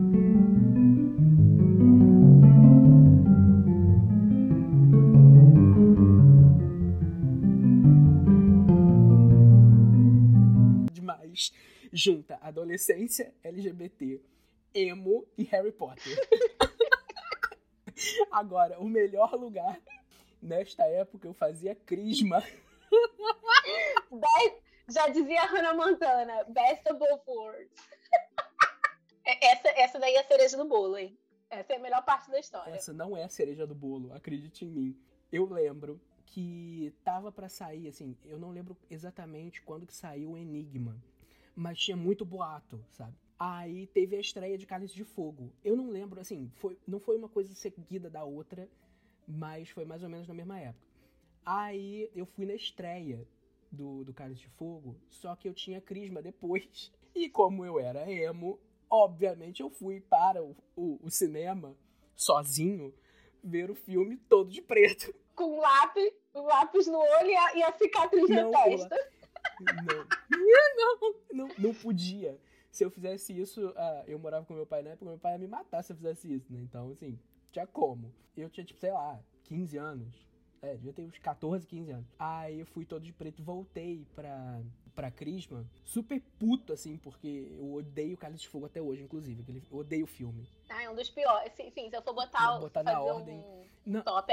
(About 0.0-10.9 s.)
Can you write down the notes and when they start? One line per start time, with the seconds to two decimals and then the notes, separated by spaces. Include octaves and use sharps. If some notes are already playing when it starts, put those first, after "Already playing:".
Already playing: F#3
0.14 A3
0.35 G3
0.56 B2
0.76 B3
0.97 D4
1.18 D#3
1.38 G#2
1.59 F#3
1.80 B3
2.00 F#3
2.22 C#3
2.43 A3
2.64 C4
2.85 D3
3.06 F#2
3.26 G3
3.47 F#2
3.67 F3
3.88 A2
4.10 G#3
4.31 C4
4.51 E3
4.72 C#3
4.93 A3
5.14 C#3
5.35 D#3
5.56 G2
5.76 G#3
5.97 G2
6.18 C#3
6.38 F2
6.60 F3
6.81 F2
7.01 E3
7.22 C3
7.43 G3
7.64 B3
7.84 D3
8.06 F2
8.27 G3
8.47 F2
8.68 F3
8.89 A#2
9.10 A#3
9.30 A#2
9.51 G3
9.72 A#2
9.93 B3
10.14 A#2
10.35 G3
10.56 B2